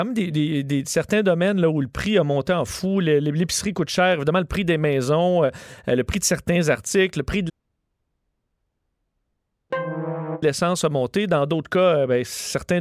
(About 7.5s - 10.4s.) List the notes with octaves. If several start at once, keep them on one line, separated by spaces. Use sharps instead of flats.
D#3 E3 C5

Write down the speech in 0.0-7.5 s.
même des, certains domaines là, où le prix a monté en fou. L'épicerie coûte cher, évidemment, le prix des maisons, euh, le prix de certains articles, le prix de